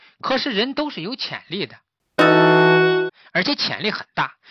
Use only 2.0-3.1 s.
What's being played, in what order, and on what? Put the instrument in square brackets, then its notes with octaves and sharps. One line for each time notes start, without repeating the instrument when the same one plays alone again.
[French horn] E3 [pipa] D#4 A4 [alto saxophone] F#4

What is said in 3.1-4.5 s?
而且潜力很大。